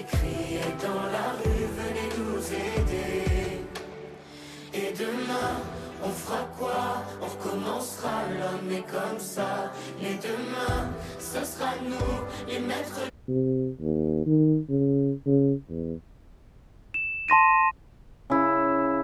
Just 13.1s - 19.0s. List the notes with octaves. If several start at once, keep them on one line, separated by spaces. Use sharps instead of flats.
C3
D#2
D#3
C#3
C#3
E2
E7
A5 C6 A#6 D#7
C#3 E4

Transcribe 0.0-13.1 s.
criaient dans la rue, venez nous aider. Et demain, on fera quoi? On recommencera, l'homme est comme ça. Mais demain, ce sera nous, les maîtres